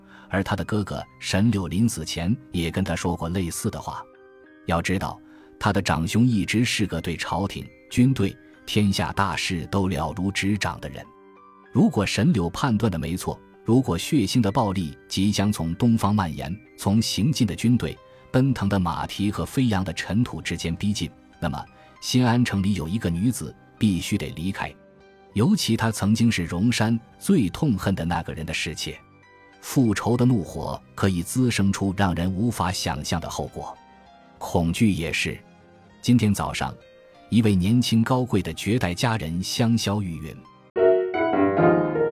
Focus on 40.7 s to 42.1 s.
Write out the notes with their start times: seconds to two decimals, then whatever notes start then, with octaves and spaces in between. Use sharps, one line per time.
40.76 F#4 A#4 E5
41.14 E4 F#5
41.33 G2
41.57 G#1 D#2 F3 D#4 F4
41.95 A#4